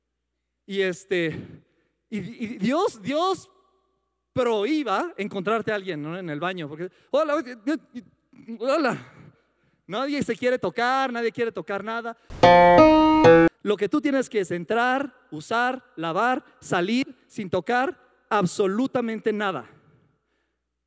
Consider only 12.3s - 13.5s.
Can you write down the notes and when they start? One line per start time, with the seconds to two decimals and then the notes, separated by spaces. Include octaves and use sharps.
12.43 F3
12.78 D#4
13.24 E3